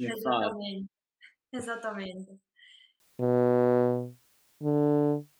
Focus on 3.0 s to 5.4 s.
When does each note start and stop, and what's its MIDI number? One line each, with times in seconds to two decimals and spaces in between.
3.20 4.09 47
4.63 5.16 50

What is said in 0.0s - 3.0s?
Esattamente. Esattamente.